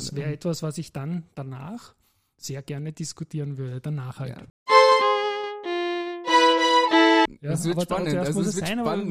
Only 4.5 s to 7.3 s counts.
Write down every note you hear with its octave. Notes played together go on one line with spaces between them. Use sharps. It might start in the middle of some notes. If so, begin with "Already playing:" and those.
A4 C5 C6
G#4
F4
E4 B4 B5
B4 B5
E4 A4 A5